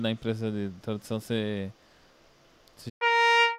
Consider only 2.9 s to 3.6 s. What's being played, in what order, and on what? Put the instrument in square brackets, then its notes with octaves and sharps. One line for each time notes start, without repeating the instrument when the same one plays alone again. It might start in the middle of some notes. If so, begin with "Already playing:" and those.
[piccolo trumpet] A#4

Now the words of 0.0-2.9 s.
na empresa de tradução, você você